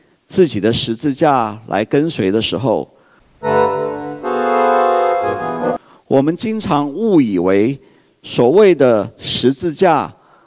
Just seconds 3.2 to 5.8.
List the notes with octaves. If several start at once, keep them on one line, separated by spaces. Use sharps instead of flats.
G2 D3 A3 A4 B4 A#5
D3
B3 F#4 G#4 A4 C5 F5
G2 A#2 A#3 F4 G#4 G#5
E3 B3 G#4
B2 D#3 F3 A#3 B3 D4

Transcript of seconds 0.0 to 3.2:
自己的十字架来跟随”的时候，